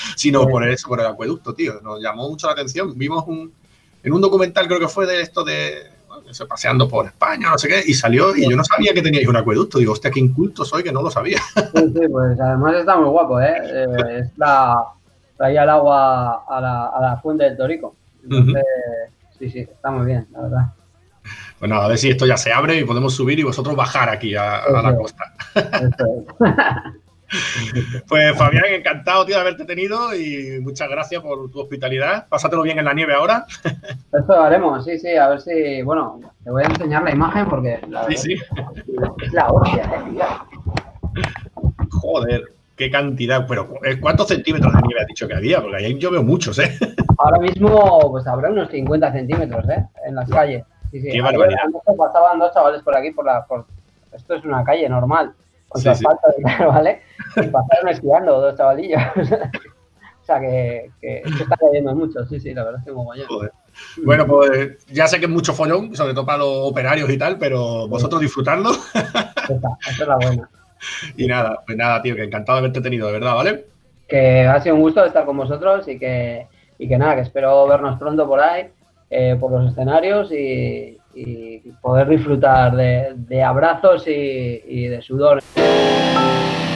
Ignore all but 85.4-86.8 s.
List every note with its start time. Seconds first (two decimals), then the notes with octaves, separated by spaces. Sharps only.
85.57 E2 G2 C4 E4 G#4 A#4 D5 G#5
86.16 C3 A5 E6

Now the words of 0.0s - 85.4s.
Sino Sí. por eso, por el acueducto, tío. Nos llamó mucho la atención. Vimos un, en un documental, creo que fue de esto de bueno, paseando por España, no sé qué, y salió, y yo no sabía que teníais un acueducto. Digo, hostia, qué inculto soy, que no lo sabía. Sí, sí, pues además está muy guapo, ¿eh? Eh, es la. traía el agua a la, a la fuente del Torico. Entonces, sí, sí, está muy bien, la verdad. Nada, a ver si esto ya se abre y podemos subir y vosotros bajar aquí a, a la costa. Pues Fabián, encantado, tío, de haberte tenido y muchas gracias por tu hospitalidad. Pásatelo bien en la nieve ahora. Eso lo haremos, sí, sí, a ver si. Bueno, te voy a enseñar la imagen porque la Sí, sí. es la hostia, eh. Joder, qué cantidad. Pero, eh, ¿cuántos centímetros de nieve has dicho que había? Porque ahí yo veo muchos, ¿eh? Ahora mismo, pues habrá unos 50 centímetros, ¿eh? En las calles. Sí, sí. Qué Ayer barbaridad. anoche pasaban dos chavales por aquí, por la. Por... Esto es una calle normal, con Sí, asfalto ¿vale? Y pasaron esquiando dos chavalillos. o sea que, que, es que está cayendo mucho, sí, sí, la verdad es que mogollón. Bueno, pues ya sé que es mucho follón, sobre todo para los operarios y tal, pero vosotros disfrutadlo. Esa, esa es la buena. Y nada, pues nada, tío, que encantado de haberte tenido, de verdad, ¿vale? que ha sido un gusto estar con vosotros y que, y que nada, que espero vernos pronto por ahí, eh, por los escenarios y, y poder disfrutar de, de abrazos y, y de sudor